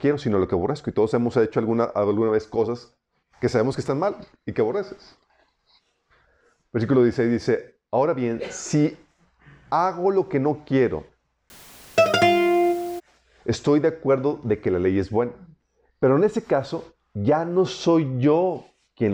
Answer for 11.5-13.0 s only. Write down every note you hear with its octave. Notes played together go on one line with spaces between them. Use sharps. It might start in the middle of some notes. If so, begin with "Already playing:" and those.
E5
D#5
F5
F4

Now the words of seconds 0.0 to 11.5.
quiero, sino lo que aborrezco. Y todos hemos hecho alguna, alguna vez cosas que sabemos que están mal y que aborreces. Versículo 16 dice, ahora bien, si hago lo que no quiero,